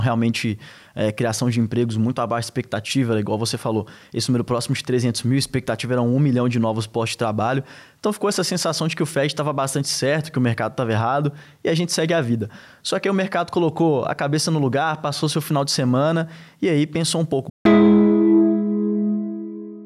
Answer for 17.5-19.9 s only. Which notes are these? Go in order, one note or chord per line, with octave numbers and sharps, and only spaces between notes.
G#3 E4